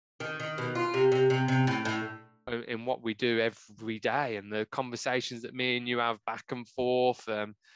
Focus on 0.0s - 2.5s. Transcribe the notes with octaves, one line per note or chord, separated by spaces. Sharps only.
D#3
D#3
B2
F4
C3
C3
C3
C3
A2
A2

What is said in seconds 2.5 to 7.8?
in what we do every day and the conversations that me and you have back and forth um